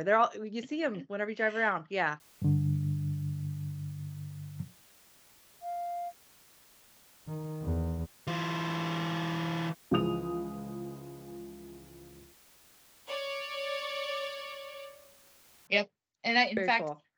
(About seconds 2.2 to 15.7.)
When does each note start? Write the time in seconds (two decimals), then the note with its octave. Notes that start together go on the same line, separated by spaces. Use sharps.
2.42 G2 D3
5.60 F5
7.27 D#3
7.63 E2
8.27 E3 F4
9.91 C#2 E3 F3 G#4 D#6 F7
13.07 C#5 D5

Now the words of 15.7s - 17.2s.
Yep. And I, in Very fact. Cool